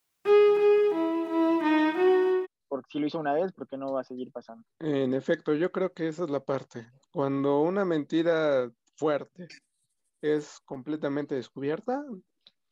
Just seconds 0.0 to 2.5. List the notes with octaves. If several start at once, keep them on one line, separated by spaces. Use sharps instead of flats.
G#4
G#4
E4
E4
D#4
F#4